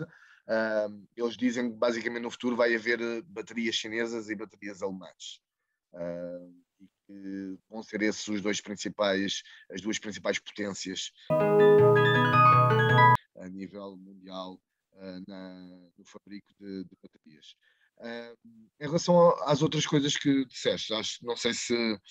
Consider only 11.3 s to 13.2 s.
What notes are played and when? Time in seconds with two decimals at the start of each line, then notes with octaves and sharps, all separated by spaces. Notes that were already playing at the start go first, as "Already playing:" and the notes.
Already playing: D#3 B3
11.40 G#3
11.59 B3 A6
11.78 B2
11.95 B3 G#6
12.05 A6
12.14 B3 G#6
12.24 F#6
12.33 B2 D#6
12.45 C#6
12.52 B2
12.70 A3 F#6
12.79 G#6
12.89 B2 G#6
12.98 B5